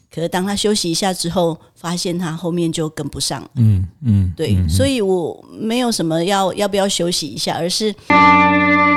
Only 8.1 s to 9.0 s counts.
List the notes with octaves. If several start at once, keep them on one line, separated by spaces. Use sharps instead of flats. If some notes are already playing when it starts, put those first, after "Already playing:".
Already playing: F#2 D4